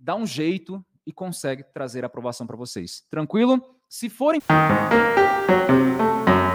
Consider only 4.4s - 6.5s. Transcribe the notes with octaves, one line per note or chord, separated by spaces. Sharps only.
D#3
G#2
A#3
G4
F#3
C3
A3
F#2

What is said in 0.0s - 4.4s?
dá um jeito e consegue trazer aprovação para vocês. Tranquilo? Se forem